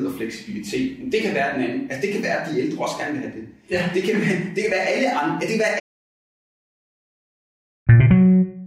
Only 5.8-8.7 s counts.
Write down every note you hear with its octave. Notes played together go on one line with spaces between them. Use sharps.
A#2
C3
F#3